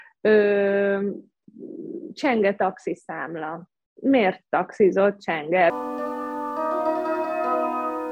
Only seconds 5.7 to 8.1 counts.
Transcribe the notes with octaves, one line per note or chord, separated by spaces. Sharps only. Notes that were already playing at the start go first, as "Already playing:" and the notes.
Already playing: B3 D4
D4
D#4
F4
D#4
F4
D#4
F4
D#4
B3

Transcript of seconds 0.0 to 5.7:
Ö, csenge taxiszámla, miért taxizott Csenge?